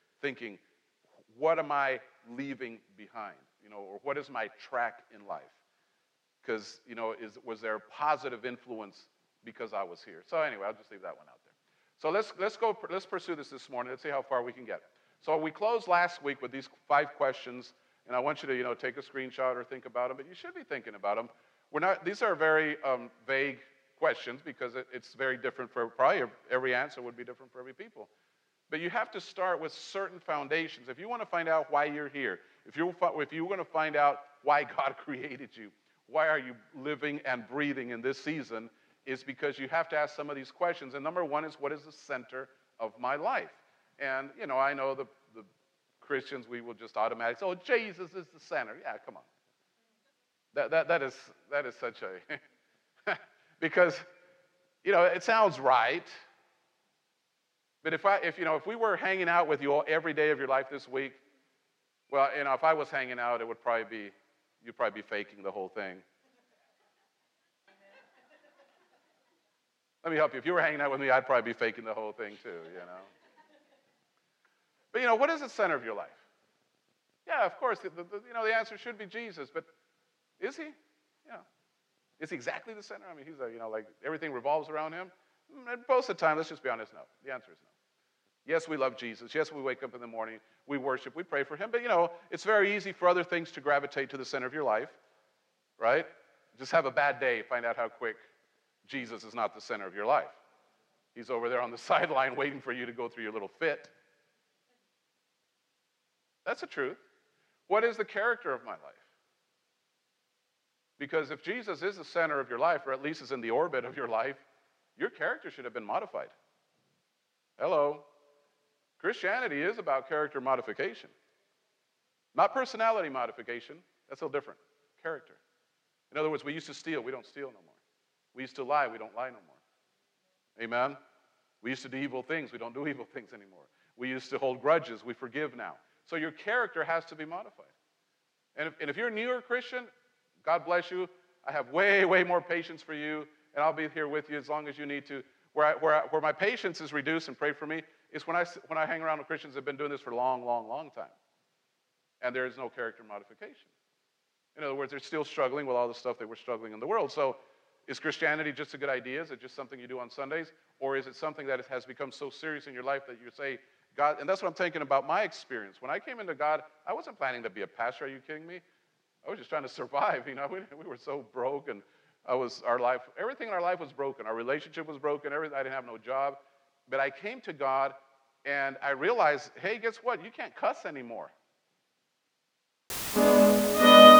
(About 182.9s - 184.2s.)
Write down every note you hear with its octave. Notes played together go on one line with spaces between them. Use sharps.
G#3 B3 D4
G#3 B3 D4 D#5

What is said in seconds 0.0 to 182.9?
thinking, what am I leaving behind? You know, or what is my track in life? because, you know, is, was there a positive influence because I was here? So anyway, I'll just leave that one out there. So let's, let's go, let's pursue this this morning. Let's see how far we can get. So we closed last week with these five questions, and I want you to, you know, take a screenshot or think about them, but you should be thinking about them. We're not, these are very um, vague questions because it, it's very different for probably every answer would be different for every people. But you have to start with certain foundations. If you want to find out why you're here, if you if you want to find out why God created you, why are you living and breathing in this season is because you have to ask some of these questions. And number one is, what is the center of my life? And, you know, I know the, the Christians, we will just automatically say, oh, Jesus is the center. Yeah, come on. That, that, that, is, that is such a. because, you know, it sounds right. But if, I, if, you know, if we were hanging out with you all every day of your life this week, well, you know, if I was hanging out, it would probably be, you'd probably be faking the whole thing. Let me help you. If you were hanging out with me, I'd probably be faking the whole thing too, you know. But, you know, what is the center of your life? Yeah, of course, the, the, you know, the answer should be Jesus, but is he? Yeah. Is he exactly the center? I mean, he's a, you know, like everything revolves around him? Mm, most of the time, let's just be honest, no. The answer is no. Yes, we love Jesus. Yes, we wake up in the morning, we worship, we pray for him. But, you know, it's very easy for other things to gravitate to the center of your life, right? Just have a bad day, find out how quick Jesus is not the center of your life. He's over there on the sideline waiting for you to go through your little fit. That's the truth. What is the character of my life? Because if Jesus is the center of your life, or at least is in the orbit of your life, your character should have been modified. Hello. Christianity is about character modification, not personality modification. That's a little different. Character. In other words, we used to steal, we don't steal no more. We used to lie, we don't lie no more. Amen? We used to do evil things, we don't do evil things anymore. We used to hold grudges, we forgive now. So your character has to be modified. And if, and if you're a newer Christian, God bless you. I have way, way more patience for you, and I'll be here with you as long as you need to. Where, I, where, I, where my patience is reduced and pray for me is when I, when I hang around with Christians that have been doing this for a long, long, long time. And there is no character modification. In other words, they're still struggling with all the stuff they were struggling in the world. So is Christianity just a good idea? Is it just something you do on Sundays? Or is it something that has become so serious in your life that you say, God, and that's what I'm thinking about my experience. When I came into God, I wasn't planning to be a pastor. Are you kidding me? I was just trying to survive. You know, we, we were so broke, and I was our life. Everything in our life was broken. Our relationship was broken. Everything. I didn't have no job, but I came to God, and I realized, hey, guess what? You can't cuss anymore.